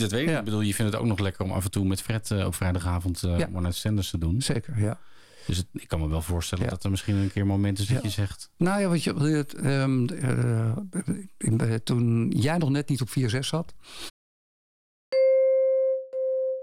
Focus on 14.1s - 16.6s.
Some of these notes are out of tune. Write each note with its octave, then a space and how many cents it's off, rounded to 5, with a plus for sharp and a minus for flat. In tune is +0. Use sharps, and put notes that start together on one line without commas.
C5 +15
C5 +0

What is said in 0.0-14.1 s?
Dat weet ik, ja. ik bedoel, je vindt het ook nog lekker om af en toe met Fred op vrijdagavond ja. one night standers te doen. Zeker, ja. Dus het, ik kan me wel voorstellen ja. dat er misschien een keer een moment is dat je zegt... Nou ja, wat je, um, uh, toen jij nog net niet op 4-6 zat...